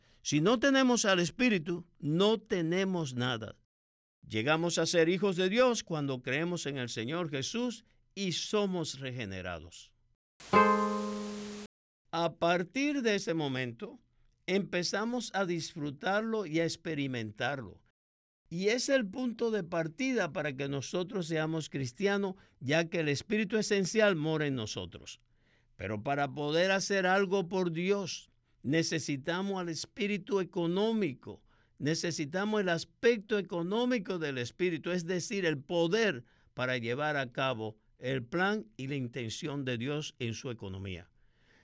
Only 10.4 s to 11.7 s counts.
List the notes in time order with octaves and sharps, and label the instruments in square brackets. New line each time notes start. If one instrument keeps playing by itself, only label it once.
[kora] G#3 A4 C5